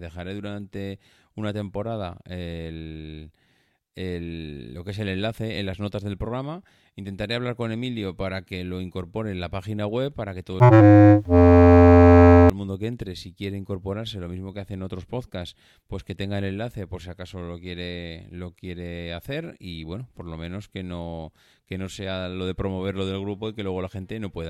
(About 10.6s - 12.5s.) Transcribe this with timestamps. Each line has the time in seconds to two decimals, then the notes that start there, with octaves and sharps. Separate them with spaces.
10.61 B2
10.71 A2
10.81 G#2
11.28 F2